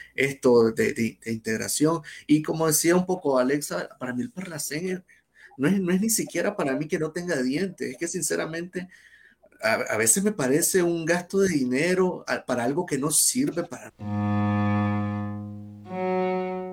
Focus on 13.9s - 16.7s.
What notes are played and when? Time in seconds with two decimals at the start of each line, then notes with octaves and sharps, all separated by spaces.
14.04 G#2
15.88 F#3